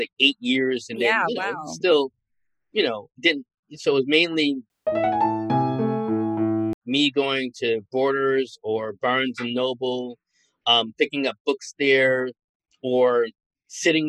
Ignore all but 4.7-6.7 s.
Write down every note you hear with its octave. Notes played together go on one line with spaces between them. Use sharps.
D#5
A2 E5
F#5
G#5
A2 A5
C3 G#5
A3
A2
A2